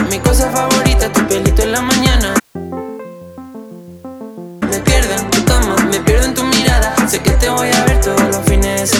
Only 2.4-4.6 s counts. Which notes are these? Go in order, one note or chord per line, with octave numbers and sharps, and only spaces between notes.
F2 G4
C4 A4
A3
C5
F3
F2
C4
A3
F3
F2
C4
A3
F3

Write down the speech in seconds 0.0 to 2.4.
Mi cosa favorita, tu pelito en la mañana.